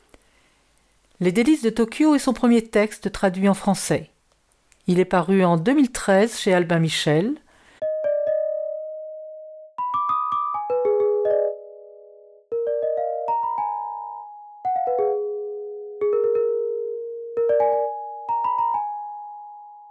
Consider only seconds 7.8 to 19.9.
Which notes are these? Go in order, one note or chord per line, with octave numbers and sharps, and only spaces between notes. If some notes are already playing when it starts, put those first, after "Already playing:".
D#5
D5
D#5
B5
D6
D#6
D6
G#5
B4
G#4
G#4
D#5
D5
A#4
D5
D#5
F5
A#5
B5
G#5
F#5
F5
B4
G#4
G#4
A#4
A#4
A#4
A#4
D5
G#5
G#5
A#5
B5
A#5
G#5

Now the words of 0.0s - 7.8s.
Les délices de Tokyo est son premier texte traduit en français. Il est paru en 2013 chez Albin Michel.